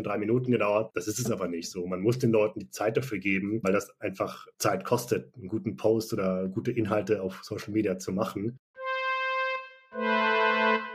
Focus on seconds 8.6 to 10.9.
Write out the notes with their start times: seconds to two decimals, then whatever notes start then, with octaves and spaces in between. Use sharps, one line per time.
8.77 C5
9.94 A3 B4 C5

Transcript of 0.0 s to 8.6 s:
nur drei Minuten gedauert. Das ist es aber nicht so. Man muss den Leuten die Zeit dafür geben, weil das einfach Zeit kostet, einen guten Post oder gute Inhalte auf Social Media zu machen.